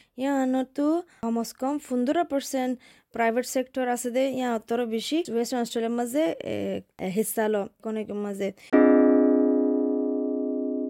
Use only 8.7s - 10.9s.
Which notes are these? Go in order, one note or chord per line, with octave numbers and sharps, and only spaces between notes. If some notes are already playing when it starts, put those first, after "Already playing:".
C4 D4 F4 G#4 D#5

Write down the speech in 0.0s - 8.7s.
ইয়ানতো comes কম পনেরো percent private sector আছে দে ইয়া অতর বেশি western অস্ট্রেলিয়ার মাঝে হিস্সা ল কোনে মাঝে